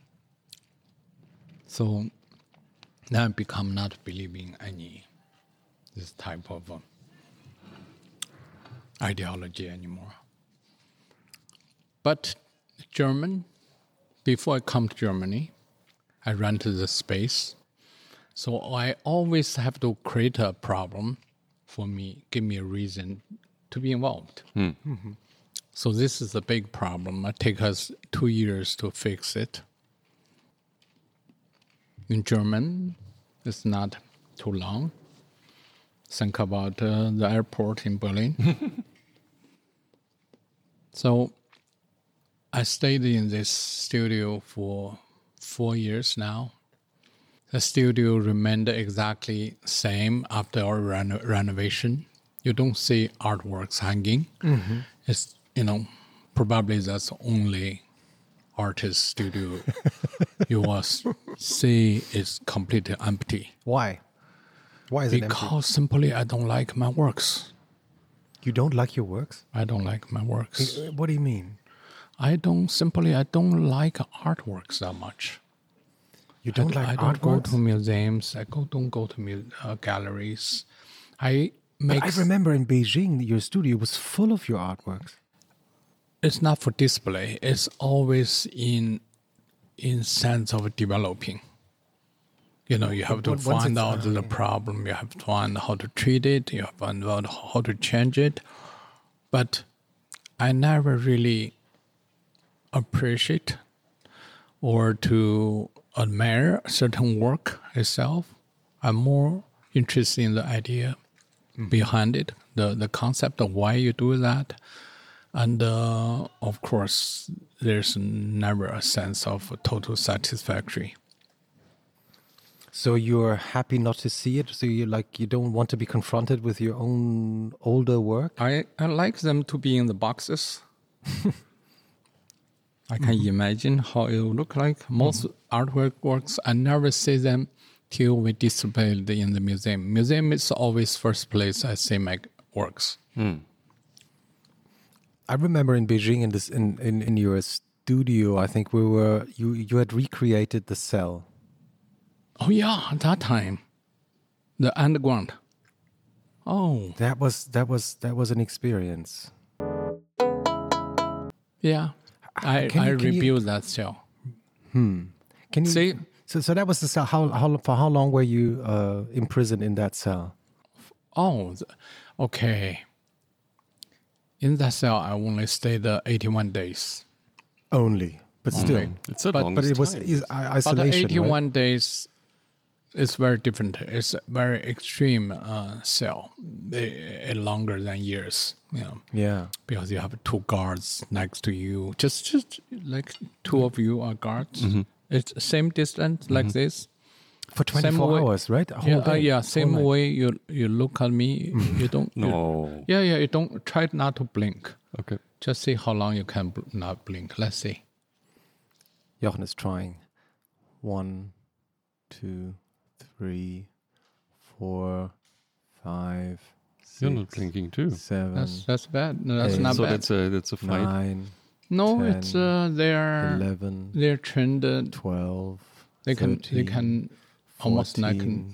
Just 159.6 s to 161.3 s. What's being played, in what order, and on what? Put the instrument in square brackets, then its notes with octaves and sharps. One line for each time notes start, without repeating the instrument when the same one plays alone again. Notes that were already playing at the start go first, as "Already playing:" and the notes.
Already playing: [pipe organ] E2 D3 G#3 B3 D4
[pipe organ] E2 C#3 G#3 [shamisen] B3
[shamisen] E4
E4
E4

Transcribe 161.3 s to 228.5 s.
yeah, I Can I you- can you- rebuilt that cell. Can you See- So so that was the cell. How how for how long were you uh, imprisoned in that cell? Oh, okay. In that cell, I only stayed uh, 81 days. Only, but still, Only. It's a But- longest but it was time. is, i- But the isolation. 81 days is very different. It's a very extreme uh, cell, eh, eh, longer than years. You know. Yeah. because you have two guards next to you. Just, just like two of you are guards. Mm-hmm. It's same distance like this. For twenty Same four way- hours, right? A whole Yeah, uh, yeah. Same night. way you you look at me. You don't. you- No. yeah, yeah. You don't try not to blink. Okay. Just see how long you can bl- not blink. Let's see. Jochen is trying. One, two, three, four, five, You're not six, blinking too. seven, That's that's bad. No, that's Hey. not so bad. that's a that's a fight. nine, no, 10, it's uh, they're eleven, they're trained. Uh, twelve, they can they 13, can almost like 14.